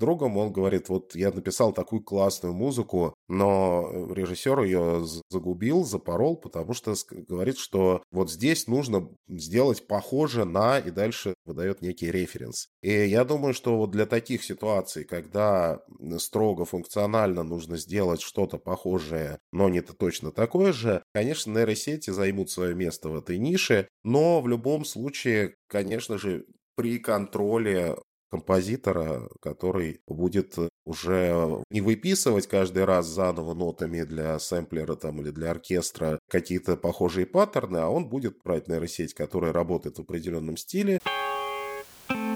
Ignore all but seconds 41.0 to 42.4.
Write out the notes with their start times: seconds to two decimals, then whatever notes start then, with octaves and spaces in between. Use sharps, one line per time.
41.06 G#4 C#5 G5
42.10 A3 C4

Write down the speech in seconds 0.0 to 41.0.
другом, он говорит, вот я написал такую классную музыку, но режиссер ее загубил, запорол, потому что говорит, что вот здесь нужно сделать похоже на, и дальше выдает некий референс. И я думаю, что вот для таких ситуаций, когда строго функционально нужно сделать что-то похожее, но не то точно такое же, конечно, нейросети займут свое место в этой нише, но в любом случае, конечно же, при контроле композитора, который будет уже не выписывать каждый раз заново нотами для сэмплера там, или для оркестра какие-то похожие паттерны, а он будет брать нейросеть, которая работает в определенном стиле,